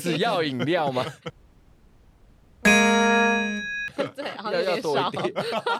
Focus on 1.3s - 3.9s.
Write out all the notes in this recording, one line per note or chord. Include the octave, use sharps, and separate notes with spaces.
G#3 A#3 G#6 D#7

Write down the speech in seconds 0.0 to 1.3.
只要饮料吗？